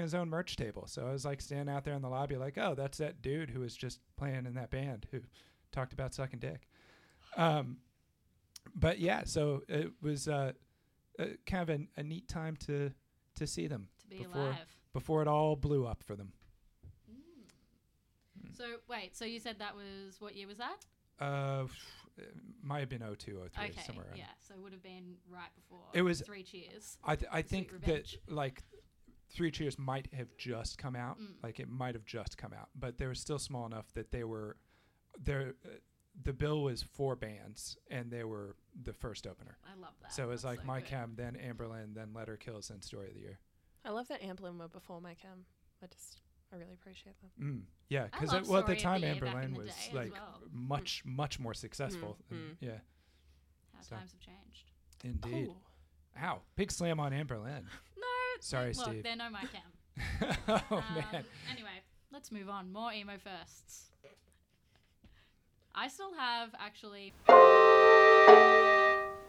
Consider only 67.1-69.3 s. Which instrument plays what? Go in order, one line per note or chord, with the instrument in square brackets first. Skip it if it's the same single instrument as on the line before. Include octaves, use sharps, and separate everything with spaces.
[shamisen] F#3 F5 [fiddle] G4 D#5 [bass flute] A4 [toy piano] A#4 C5 C6
[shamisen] A3 G#4 F#5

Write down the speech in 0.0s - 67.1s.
his own merch table. So I was like standing out there in the lobby, like, oh, that's that dude who was just playing in that band who talked about sucking dick. Um, but yeah, so it was uh, uh, kind of a, a neat time to to see them to be before alive. before it all blew up for them. So wait, so you said that was what year was that? Uh, it might have been 02, 03, Okay, somewhere yeah. So it would have been right before. It was- Three Cheers. I th- I think Revenge. that like Three Cheers might have just come out. Mm. Like it might have just come out, but they were still small enough that they were there. Uh, the bill was four bands, and they were the first opener. I love that. so it was That's like so My good. Chem, then Anberlin, then Letter Kills, then Story of the Year. I love that Anberlin were before My Chem. I just, I really appreciate them. Mm. Yeah, because well at the time the Year Anberlin was like well. much much more successful. Mm, and- Yeah, How so- times have changed. indeed. Cool. Ow! Big slam on Anberlin. No. Sorry, look, Steve. They're no My Chem. oh Um, man. Anyway, let's move on. More emo firsts. I still have actually